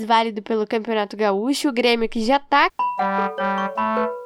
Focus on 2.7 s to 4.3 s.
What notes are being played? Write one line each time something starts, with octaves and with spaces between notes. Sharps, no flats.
B5
G3 F#5
A4
G3 C#5
C#6
A3 B5
B4